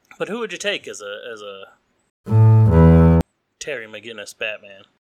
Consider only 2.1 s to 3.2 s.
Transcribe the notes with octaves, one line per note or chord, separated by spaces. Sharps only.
A2
E2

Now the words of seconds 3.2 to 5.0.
Terry McGinnis Batman?